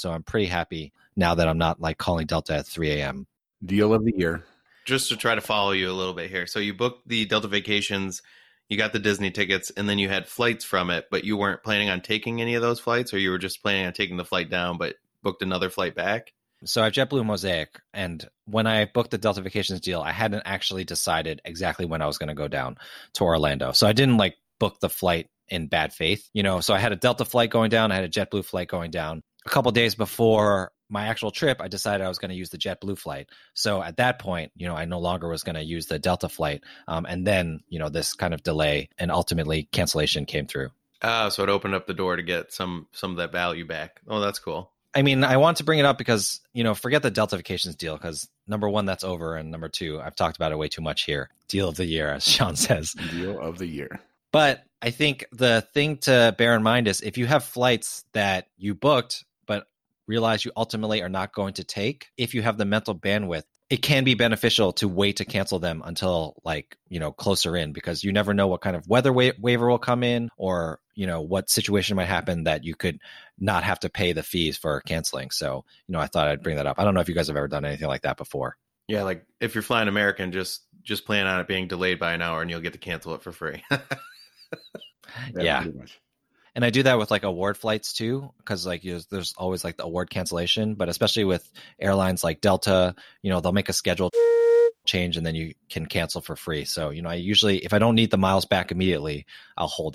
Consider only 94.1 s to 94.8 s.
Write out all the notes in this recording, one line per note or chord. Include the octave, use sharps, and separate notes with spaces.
A#4